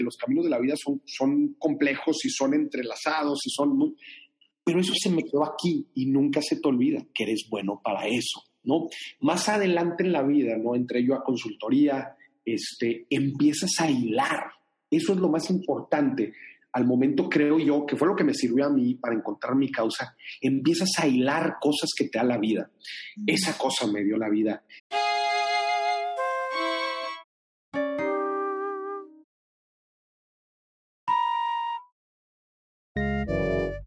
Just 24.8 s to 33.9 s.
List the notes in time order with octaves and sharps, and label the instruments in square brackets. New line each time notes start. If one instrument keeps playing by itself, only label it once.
[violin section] G#4 C7 [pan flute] F5
[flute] C5
[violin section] E4 C#6
[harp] C#4 D5
[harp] D#4 C7 [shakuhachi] G4
[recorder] A#5 [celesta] B5
[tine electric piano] C#2 G#3 A#6 [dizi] F5
[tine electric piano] G1 [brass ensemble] F#2 C#3 E3 [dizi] D5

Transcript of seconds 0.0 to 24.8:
Los caminos de la vida son, son complejos y son entrelazados y son Pero eso se me quedó aquí y nunca se te olvida que eres bueno para eso, ¿no? Más adelante en la vida, ¿no? Entré yo a consultoría, este, empiezas a hilar. Eso es lo más importante al momento creo yo que fue lo que me sirvió a mí para encontrar mi causa, empiezas a hilar cosas que te da la vida. Esa cosa me dio la vida.